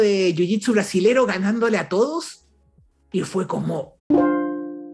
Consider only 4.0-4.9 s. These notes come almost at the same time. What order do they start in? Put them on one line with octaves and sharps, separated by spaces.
D4 F4 C5